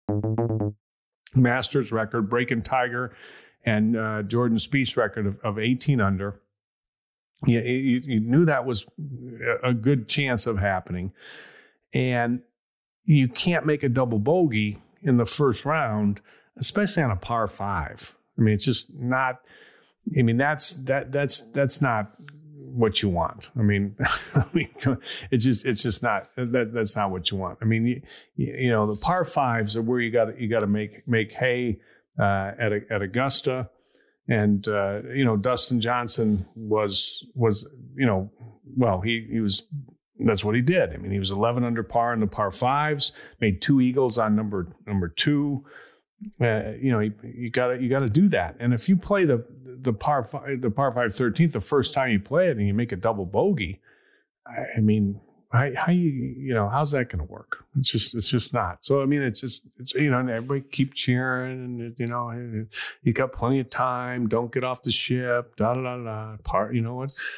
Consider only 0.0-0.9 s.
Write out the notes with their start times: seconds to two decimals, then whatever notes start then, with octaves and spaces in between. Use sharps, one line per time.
0.09 G#2
0.24 A2
0.38 A#2
0.49 A2
0.60 G#2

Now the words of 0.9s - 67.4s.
Masters record, breaking Tiger and uh, Jordan Spieth's record of, of eighteen under. Yeah, you, you knew that was a good chance of happening, and you can't make a double bogey in the first round, especially on a par five. I mean, it's just not. I mean, that's that that's that's not what you want. I mean, I mean, it's just it's just not that that's not what you want. I mean, you, you know, the par fives are where you got you got to make make hay uh, at at Augusta, and uh, you know, Dustin Johnson was was you know, well, he he was that's what he did. I mean, he was 11 under par in the par fives, made two eagles on number number two. Uh, you know, you got to you got to do that. And if you play the the par five, the par five 13th the first time you play it and you make a double bogey, I, I mean, how, how, you you know how's that going to work? It's just it's just not. So I mean, it's just it's you know, and everybody keep cheering, and you know, you got plenty of time. Don't get off the ship. Da da da da. Part, you know what?